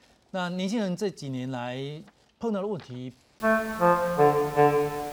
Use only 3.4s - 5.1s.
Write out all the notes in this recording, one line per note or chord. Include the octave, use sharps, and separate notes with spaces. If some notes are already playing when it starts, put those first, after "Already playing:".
A3
F3
D3
D3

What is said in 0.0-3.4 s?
那年轻人这几年来碰到的问题，